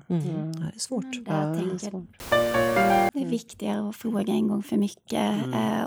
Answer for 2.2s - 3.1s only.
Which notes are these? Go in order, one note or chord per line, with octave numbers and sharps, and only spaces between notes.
A#2 D5
A#2 C#5
G3 F5
G5